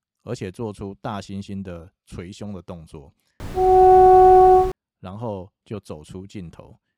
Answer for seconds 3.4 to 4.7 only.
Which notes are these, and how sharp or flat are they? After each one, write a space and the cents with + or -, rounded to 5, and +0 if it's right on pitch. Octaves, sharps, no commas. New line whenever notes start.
F#4 +10